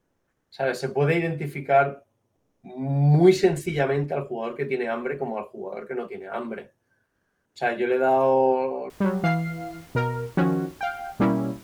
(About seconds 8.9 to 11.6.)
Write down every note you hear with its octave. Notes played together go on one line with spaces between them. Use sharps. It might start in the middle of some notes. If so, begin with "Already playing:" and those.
F#3 G3
E3 F5 C7
B2 A#4
D#3 F3 C#4 F#4
F5 G5
B2 G3 A#3 C#4 E4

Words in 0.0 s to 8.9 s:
¿Sabes? Se puede identificar muy sencillamente al jugador que tiene hambre como al jugador que no tiene hambre. O sea, yo le he dado,